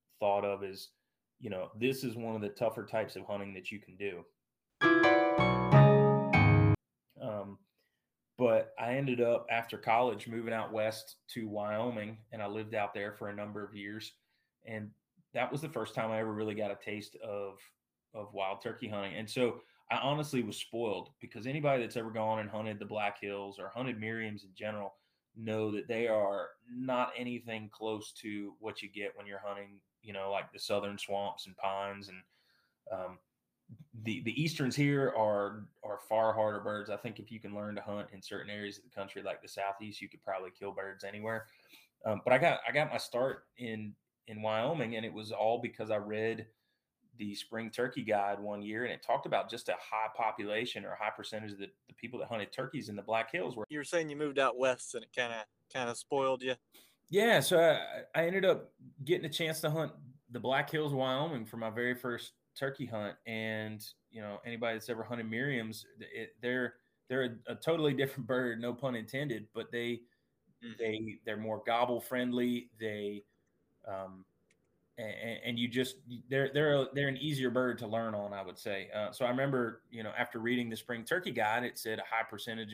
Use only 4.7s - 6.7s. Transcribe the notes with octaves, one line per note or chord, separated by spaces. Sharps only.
E4 F4 B4 D6 G#6
B4 C5 D5 F#5 B5
B1 C#6
C#3 G#3 D#5 A#5 D#6 A6
D#2 G#2 B3 G5 C#7 D#7